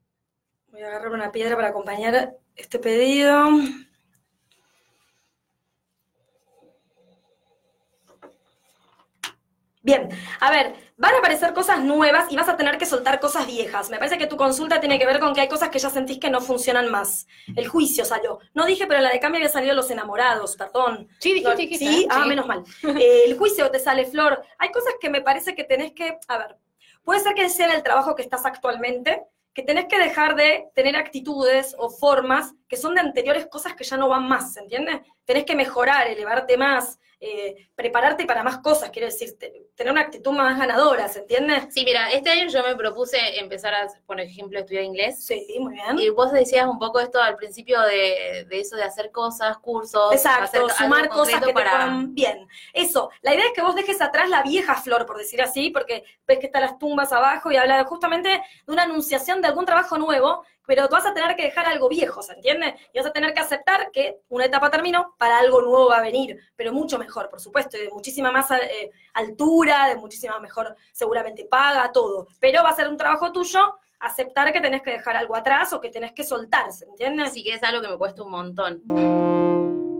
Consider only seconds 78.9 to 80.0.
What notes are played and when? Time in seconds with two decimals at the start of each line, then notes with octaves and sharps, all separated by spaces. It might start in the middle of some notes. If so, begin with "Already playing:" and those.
Already playing: F3 D#4
79.03 F4
79.21 D#4
79.39 F4